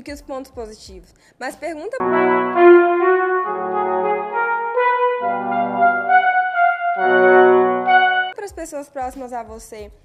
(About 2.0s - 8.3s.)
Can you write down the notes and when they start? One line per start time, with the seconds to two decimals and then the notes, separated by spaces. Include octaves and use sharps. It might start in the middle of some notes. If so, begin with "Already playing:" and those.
Already playing: B2 F#3
2.11 E4
2.55 F4
3.00 F#4
3.44 A2 F#3 G#4
3.73 G#4
4.02 G#4
4.32 A#4
4.76 B4
5.21 B2 G3 F5
5.51 F5
5.79 F5
6.09 F#5
6.53 F5
6.97 B2 F#3 F#5
7.87 F#5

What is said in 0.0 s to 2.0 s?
que os pontos positivos. Mas pergunta